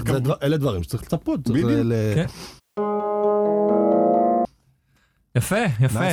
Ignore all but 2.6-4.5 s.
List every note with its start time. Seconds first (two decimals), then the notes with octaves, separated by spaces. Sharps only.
2.77 G#3
3.00 G#3
3.23 G#3
3.45 E3
3.69 A#2
3.91 F3
4.14 F3